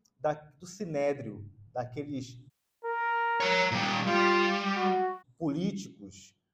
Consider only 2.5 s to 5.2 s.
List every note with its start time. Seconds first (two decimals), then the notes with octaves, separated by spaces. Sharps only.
2.85 A#4
3.40 C#5 A#5
3.71 A#2 G3
4.07 G3 F4
4.76 F#4